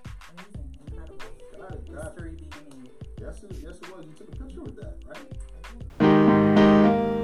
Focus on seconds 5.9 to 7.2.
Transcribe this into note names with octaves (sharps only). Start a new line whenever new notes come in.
D#3 G#3 D#4 G4
G#2
D#3 G#3 D#4 G4
A#3